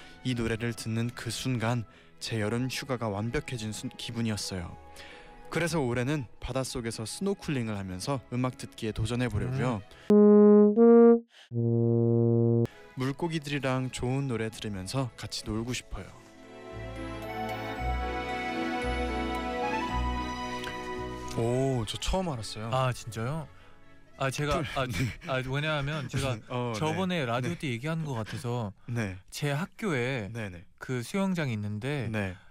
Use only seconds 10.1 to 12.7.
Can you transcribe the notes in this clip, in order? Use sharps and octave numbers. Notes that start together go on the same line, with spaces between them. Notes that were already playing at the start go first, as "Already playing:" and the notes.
Already playing: G#3
A#3
A#2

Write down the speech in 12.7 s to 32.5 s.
물고기들이랑 좋은 노래 들으면서 같이 놀고 싶어요. 오, 저 처음 알았어요. 아 진짜요? 아 제가 아, 아 왜냐하면 제가 어, 저번에 네. 라디오 네. 때 얘기한 것 같아서 네, 제 학교에 네, 네, 그 수영장이 있는데 네.